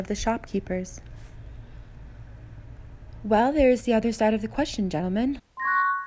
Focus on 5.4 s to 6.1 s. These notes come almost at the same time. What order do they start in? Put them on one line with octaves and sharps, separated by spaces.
C6 A#6 G#6 C#6 F#6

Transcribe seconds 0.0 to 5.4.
of the shopkeepers? Well, there is the other side of the question, gentlemen.